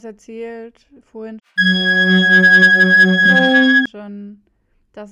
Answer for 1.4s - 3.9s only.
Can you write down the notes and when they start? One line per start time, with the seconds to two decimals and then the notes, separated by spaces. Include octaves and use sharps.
1.58 F#3 G#6
3.27 C4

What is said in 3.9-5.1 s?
schon, dass